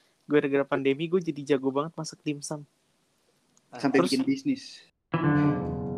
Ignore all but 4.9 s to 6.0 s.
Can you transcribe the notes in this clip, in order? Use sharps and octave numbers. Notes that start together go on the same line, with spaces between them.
E3
F#1 D3
E2 B2 G#3
F#1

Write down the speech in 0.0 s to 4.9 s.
Gue gara-gara pandemi gue jadi jago banget masak dimsum. sampai Terus- bikin bisnis